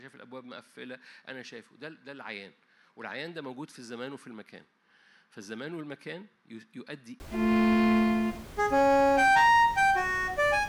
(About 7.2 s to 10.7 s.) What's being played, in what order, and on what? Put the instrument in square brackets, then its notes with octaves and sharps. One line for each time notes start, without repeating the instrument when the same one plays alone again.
[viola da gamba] A3 F4
[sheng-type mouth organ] G#4
C#4
G5
A#5
G5
F#4
D5
G#5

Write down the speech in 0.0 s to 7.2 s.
شايف الأبواب مقفلة أنا شايفه ده ده العيان. والعيان ده موجود في الزمان وفي المكان. فالزمان والمكان يؤدي